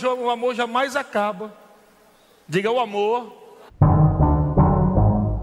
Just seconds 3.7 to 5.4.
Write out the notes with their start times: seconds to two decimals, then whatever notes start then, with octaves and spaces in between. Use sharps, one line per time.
3.81 F#1 F#2 D3 D#3
4.19 D2 D3
4.57 F#1 F2 D3 F#3
4.95 G#1 G#2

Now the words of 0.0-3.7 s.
o amor jamais acaba. Diga o amor